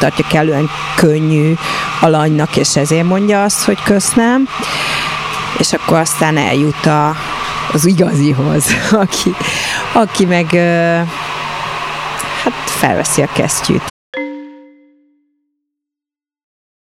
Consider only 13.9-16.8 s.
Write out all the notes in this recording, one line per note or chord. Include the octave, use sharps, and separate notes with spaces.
D4 C5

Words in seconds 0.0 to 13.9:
tartja kellően könnyű alanynak, és ezért mondja azt, hogy köszönöm, és akkor aztán eljut a, az igazihoz, aki, aki meg hát felveszi a kesztyűt,